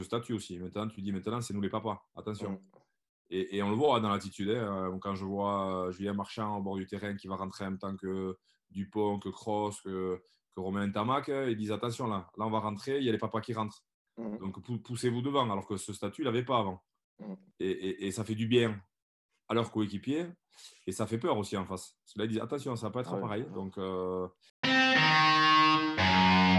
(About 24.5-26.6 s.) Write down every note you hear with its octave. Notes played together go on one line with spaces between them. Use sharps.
C4
D#3
F#2